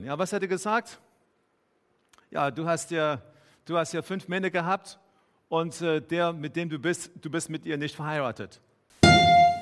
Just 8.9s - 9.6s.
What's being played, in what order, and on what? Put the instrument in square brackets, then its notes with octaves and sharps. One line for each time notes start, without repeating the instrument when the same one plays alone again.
[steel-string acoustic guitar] F5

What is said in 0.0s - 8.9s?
Ja, was hat er gesagt? Ja, du hast ja, du hast ja fünf Männer gehabt und äh, der, mit dem du bist, du bist mit ihr nicht verheiratet.